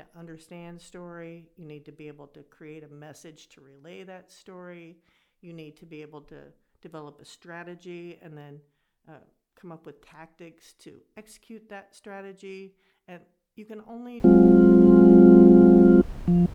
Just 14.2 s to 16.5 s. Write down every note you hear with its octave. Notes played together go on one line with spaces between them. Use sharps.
F#3 G#3 C4 F4
F3